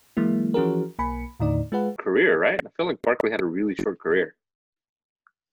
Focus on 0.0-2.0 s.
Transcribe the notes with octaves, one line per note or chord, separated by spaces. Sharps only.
E3 F#3 G#3 A#3 E4
E3 F3 C#4 F#4 G#4 A#4
B1 A#3 G#5 B5 C#7
D#2 A2 D3 D#4 D5
G#3 F4 G#4 B4 F#5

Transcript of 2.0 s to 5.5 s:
career, right? I feel like Barkley had a really short career.